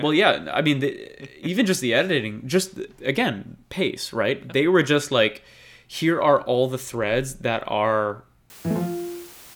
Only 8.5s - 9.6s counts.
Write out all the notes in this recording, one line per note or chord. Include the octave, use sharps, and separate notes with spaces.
E3
A3
F3
F4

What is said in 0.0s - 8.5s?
well, yeah. I mean, the, even just the editing, just again, pace, right? They were just like, here are all the threads that are